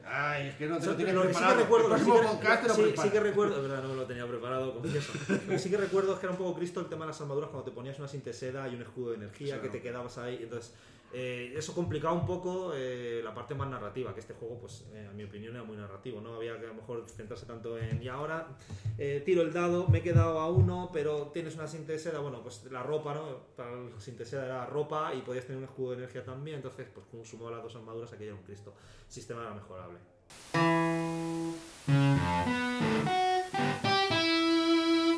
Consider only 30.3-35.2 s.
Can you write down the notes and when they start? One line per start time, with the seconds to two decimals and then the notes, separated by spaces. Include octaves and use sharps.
30.54 E3
31.88 C#3
32.16 F2
32.46 B3
32.81 D#3 A3
33.06 F#4
33.54 B3 G4
33.85 G4
34.11 E4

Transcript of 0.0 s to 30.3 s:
Ay, es que no te lo tienes que sí que preparado. recuerdo, sí que- lo sí, sí que recuerdo, verdad, no me lo tenía preparado, confieso. Que sí que recuerdo es que era un poco Cristo el tema de las armaduras cuando te ponías una sinteseda y un escudo de energía Sí, que te quedabas ahí. Entonces, eh, eso complicaba un poco eh, la parte más narrativa, que este juego, pues, eh, a mi opinión, era muy narrativo. No había que a lo mejor centrarse tanto en. Y ahora tiro el dado, me he quedado a uno, pero tienes una sinteseda, bueno, pues la ropa, ¿no? Para la sinteseda era ropa y podías tener un escudo de energía también. Entonces, pues, como las dos armaduras, aquello era un Cristo. El sistema era mejorable.